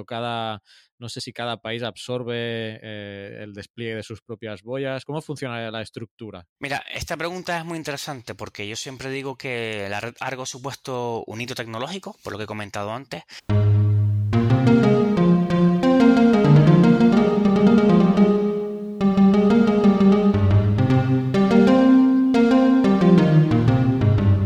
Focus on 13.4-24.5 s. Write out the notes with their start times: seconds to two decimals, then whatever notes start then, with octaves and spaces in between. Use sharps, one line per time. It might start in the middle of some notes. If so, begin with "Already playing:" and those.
13.49 G#2
14.33 A#2
14.50 C3
14.67 A#3
14.83 G#3
15.17 F3
15.50 F3
15.83 C4
16.00 A#3
16.17 A#3
16.33 G#3
16.44 D3
16.56 D#3
16.67 F3
16.83 A#3
17.00 A#3
17.12 G3
17.17 G#3
17.45 G3
17.56 G#3
17.67 A#3
17.78 G#3
17.89 F3
18.00 G3
18.17 G#3
19.01 G3
19.17 G3
19.34 G#3
19.50 A#3
19.67 G#3
19.84 G3
20.00 G3
20.12 G#3
20.34 G2
20.50 G#2
20.78 C3
20.90 C3
21.34 G3
21.51 A#3
21.67 C4
22.34 A#3
22.51 C4
22.84 G3
23.01 F3
23.18 D#3
23.51 A#2
23.68 C3
24.01 G#2
24.18 G2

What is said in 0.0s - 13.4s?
Cada no sé si cada país absorbe eh, el despliegue de sus propias boyas. ¿Cómo funciona la estructura? Mira, esta pregunta es muy interesante porque yo siempre digo que la red Argo supuesto un hito tecnológico, por lo que he comentado antes,